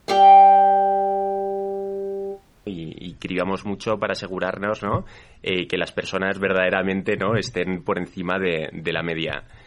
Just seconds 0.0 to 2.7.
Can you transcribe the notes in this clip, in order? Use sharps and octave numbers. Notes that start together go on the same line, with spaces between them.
G3 G4 G5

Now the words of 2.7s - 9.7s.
Y, y cribamos mucho para asegurarnos, ¿no? Eh, que las personas verdaderamente, ¿no? Estén por encima de, la media.